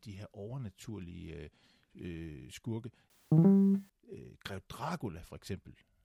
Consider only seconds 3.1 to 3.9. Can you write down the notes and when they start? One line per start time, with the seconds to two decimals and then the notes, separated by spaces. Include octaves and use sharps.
3.32 D#3
3.38 E3
3.44 G3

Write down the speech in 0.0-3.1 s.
de her overnaturlige øh, øh, skurke.